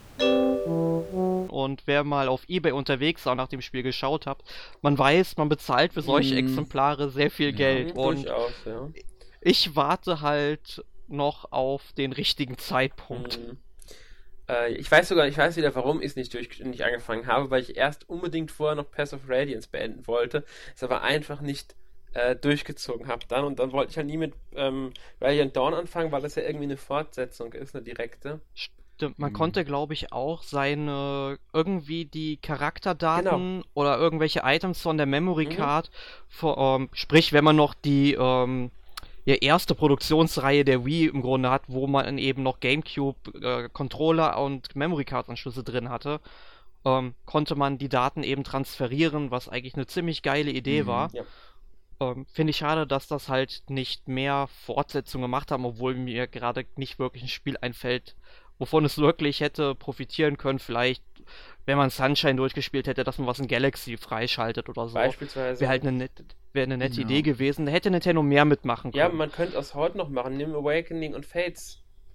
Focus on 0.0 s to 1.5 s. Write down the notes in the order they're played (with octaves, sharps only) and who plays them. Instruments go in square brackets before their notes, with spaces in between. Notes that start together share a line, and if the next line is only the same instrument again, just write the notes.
[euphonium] C4 [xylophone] G4 B4 D5
[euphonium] E3
F#3